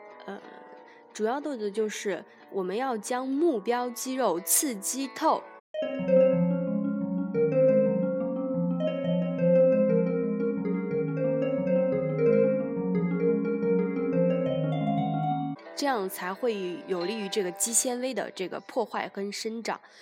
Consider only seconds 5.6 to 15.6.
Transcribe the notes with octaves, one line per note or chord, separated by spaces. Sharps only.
D#5
C4 C#5
F#3 C#5
C5
C4 C#5
F3
C#4
G#3
C#4
F#3
C#4
D#3 A#4
C4 C5
G#3 C5
F#3
C#4
A#3
C4
F3
C4
D#5
C4 C#5
F3 D#5
C4 C#5
F3 C5
C4 C5
G#3 C5
F3 A#4
C4 A#4
G#3
C#4 A#4
F#3
G#4
C#4
D#3 A#4
C#4
C5
A#3
C4 C#5
F#3
C5
C4
D#3 G#4
C4
A#4
G#3 C5
A#4
C#4
A#3
F#3
F3 G#4
C#4
A#4
G#3
C#4 A#4
F#3 A#4
C#4 G#4
C4 A#4
F3 C5
C4 C#5
D#3 D#5
C#4
F5
G#3
F5
D#3 F#5
C#4
F#5
A#3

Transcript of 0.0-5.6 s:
呃，主要的就是我们要将目标肌肉刺激透，